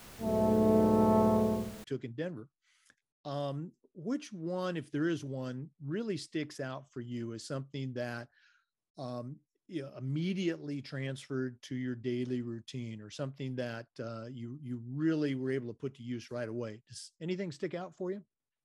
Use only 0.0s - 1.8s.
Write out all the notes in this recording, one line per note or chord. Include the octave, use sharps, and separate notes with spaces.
B1 G#2 A3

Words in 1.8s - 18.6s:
took in Denver, um, which one, if there is one, really sticks out for you as something that um, you know, immediately transferred to your daily routine or something that uh, you you really were able to put to use right away? Does anything stick out for you?